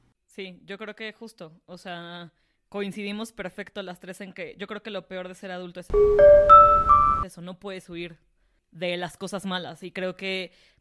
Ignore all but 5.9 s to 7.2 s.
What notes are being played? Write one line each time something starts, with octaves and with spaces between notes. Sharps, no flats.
G#4
D5
E6
D6